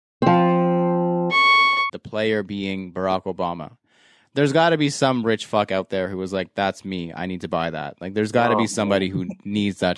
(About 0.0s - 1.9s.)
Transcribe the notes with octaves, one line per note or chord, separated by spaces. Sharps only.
F3 C4
C#6